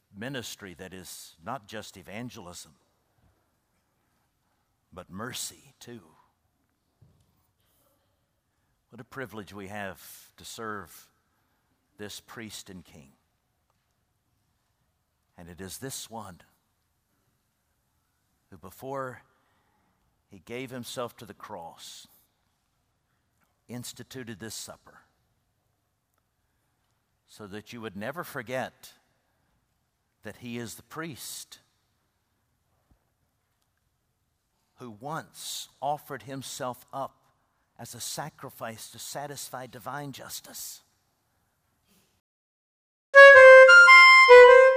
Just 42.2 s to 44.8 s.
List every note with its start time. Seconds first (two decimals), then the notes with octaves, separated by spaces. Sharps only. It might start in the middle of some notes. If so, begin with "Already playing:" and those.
43.15 C#5
43.35 C5
43.68 F6
43.87 C6
44.30 B4
44.48 C5